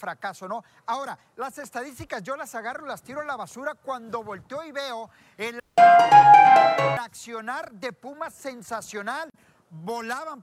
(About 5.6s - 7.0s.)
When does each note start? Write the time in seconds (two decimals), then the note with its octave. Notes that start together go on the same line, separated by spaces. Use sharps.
5.78 G3 C4 F5
5.99 A#5
6.11 C#3 G#5
6.34 G5
6.45 G3 C4
6.56 E5
6.78 C#3 C#5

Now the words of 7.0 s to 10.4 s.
accionar de Pumas sensacional volaban